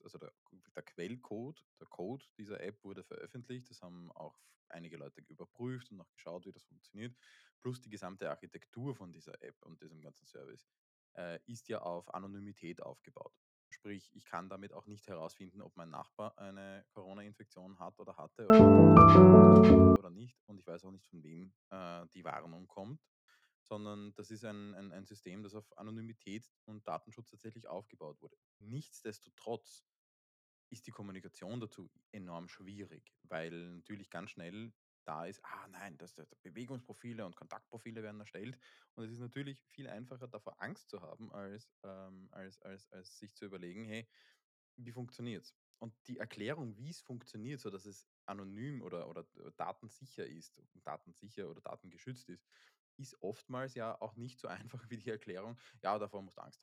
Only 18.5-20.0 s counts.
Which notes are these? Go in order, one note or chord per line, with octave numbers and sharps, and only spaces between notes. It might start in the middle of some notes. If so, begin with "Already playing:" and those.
Already playing: A3 E6
G2
E3
G2 D6
F#3
A3
A3
F#2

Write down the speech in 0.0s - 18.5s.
Also, der der Quellcode der Code dieser App wurde veröffentlicht. Das haben auch einige Leute überprüft und auch geschaut, wie das funktioniert. Plus die gesamte Architektur von dieser App und diesem ganzen Service, äh, ist ja auf Anonymität aufgebaut. Sprich, ich kann damit auch nicht herausfinden, ob mein Nachbar eine Corona-Infektion hat oder hatte